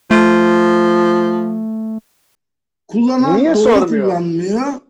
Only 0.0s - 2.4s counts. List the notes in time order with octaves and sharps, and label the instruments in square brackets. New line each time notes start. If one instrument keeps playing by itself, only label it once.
[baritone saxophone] F3 [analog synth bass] A3